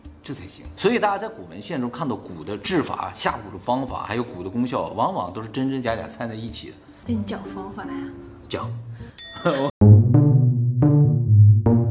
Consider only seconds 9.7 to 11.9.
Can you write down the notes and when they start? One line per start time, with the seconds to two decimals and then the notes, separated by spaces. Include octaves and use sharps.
9.81 G#2
9.92 A#2
10.03 B2
10.14 D3
10.31 B2
10.48 A#2
10.65 B2
10.82 D3
11.05 A#2
11.27 G#2
11.49 A#2
11.66 A#2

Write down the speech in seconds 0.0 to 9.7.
这才行，所以大家在古文献中看到蛊的治法、下蛊的方法，还有蛊的功效，往往都是真真假假掺在一起的。那你讲方法呀？讲。